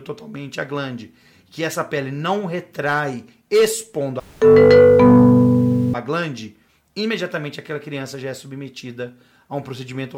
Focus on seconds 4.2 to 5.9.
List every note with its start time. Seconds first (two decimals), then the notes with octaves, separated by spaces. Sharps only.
4.42 G2 D3 B3 A4
4.56 B4
4.71 B4
4.99 B2 G3 B3